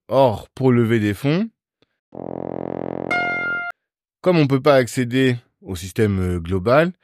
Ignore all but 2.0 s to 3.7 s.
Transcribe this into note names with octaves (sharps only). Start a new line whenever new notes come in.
F1
F5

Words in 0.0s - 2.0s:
or, pour lever des fonds,